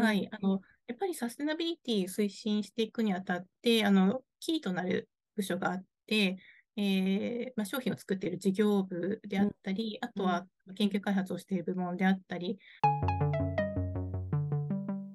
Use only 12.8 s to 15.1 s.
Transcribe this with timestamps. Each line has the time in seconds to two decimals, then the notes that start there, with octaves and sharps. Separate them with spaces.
12.84 D3 G#5
13.02 F#2
13.08 G#5
13.21 D3
13.33 E5
13.40 F#2
13.58 G3 D#5
13.76 F#2
13.95 F#2
14.14 F#2
14.33 D3
14.52 D3
14.70 G3
14.89 G3